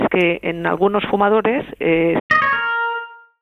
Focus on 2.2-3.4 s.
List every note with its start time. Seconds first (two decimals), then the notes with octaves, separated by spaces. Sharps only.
2.31 D#5
2.42 C#5
2.53 A#4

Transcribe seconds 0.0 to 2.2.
es que en algunos fumadores eh,